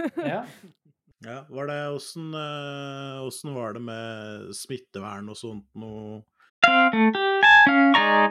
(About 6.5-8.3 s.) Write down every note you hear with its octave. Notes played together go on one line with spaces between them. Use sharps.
C4 F5
A3
G4
G#5 A5
C#4 F5
G#3 D#4 D5 A#5 C#6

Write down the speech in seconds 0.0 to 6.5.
Ja. Ja, var det hvordan, hvordan, var det med smittevern og sånt noe